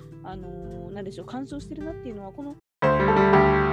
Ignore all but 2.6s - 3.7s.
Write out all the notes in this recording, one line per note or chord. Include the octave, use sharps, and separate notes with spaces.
D2 C5
G3
A4
G3
D2 G4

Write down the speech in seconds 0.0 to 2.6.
あのーなんでしょう、干渉してるなっていうのはこの